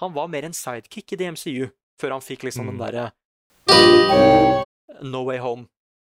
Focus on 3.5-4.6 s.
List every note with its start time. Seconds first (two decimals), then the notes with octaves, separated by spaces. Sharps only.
3.69 A#1 G2 F4 G4 B4 D#5
4.09 C2 G#2 C#5 G5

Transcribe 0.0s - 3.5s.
Han var mer en sidekick i det MCU, før han fikk liksom den Mm. derre